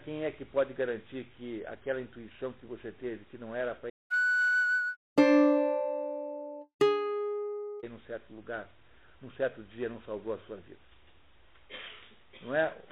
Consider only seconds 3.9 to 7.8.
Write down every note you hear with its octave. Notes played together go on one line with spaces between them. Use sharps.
F#6
D4 C5
G#4